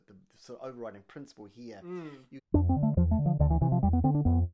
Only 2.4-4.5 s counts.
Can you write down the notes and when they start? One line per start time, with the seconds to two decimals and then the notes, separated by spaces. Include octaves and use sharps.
2.54 F2 D4
2.69 C4
2.76 D3
2.83 A3
2.97 E2 F3
3.11 A3
3.18 D3
3.26 F3
3.39 D2 D3
3.50 E3
3.61 C3 E3
3.72 F3
3.83 E2 G3
3.93 B3
4.04 D3 C4
4.15 D4
4.25 F2 B3